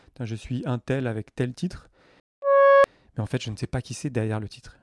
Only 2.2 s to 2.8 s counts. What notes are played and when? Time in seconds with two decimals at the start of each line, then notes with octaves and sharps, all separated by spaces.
2.45 C#5